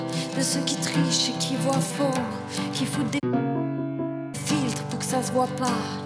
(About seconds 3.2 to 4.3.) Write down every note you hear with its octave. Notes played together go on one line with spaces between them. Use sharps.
B2
C#3 A#3
E4
E4
E4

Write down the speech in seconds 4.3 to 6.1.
filtres pour que ça se voit pas.